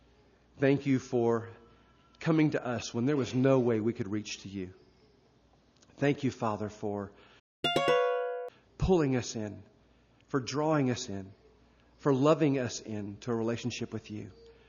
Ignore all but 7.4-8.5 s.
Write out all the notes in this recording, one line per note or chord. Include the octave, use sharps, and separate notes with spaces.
F5
C#5
B4